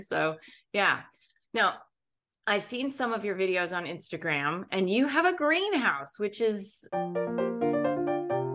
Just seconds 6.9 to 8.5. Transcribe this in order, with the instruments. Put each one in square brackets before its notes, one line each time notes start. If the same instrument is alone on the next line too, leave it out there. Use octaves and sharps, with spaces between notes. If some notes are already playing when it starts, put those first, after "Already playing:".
[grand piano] F3 [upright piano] D5 G5
[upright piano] A#4 D5
[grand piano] A#3
[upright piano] G4 C5
[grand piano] D3 [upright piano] F4 A#4
[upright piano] D5
C5 F5
[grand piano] F4
[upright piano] D5 G5
[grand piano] C3 [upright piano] D5 G5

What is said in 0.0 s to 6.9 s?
So, yeah. Now, I've seen some of your videos on Instagram, and you have a greenhouse, which is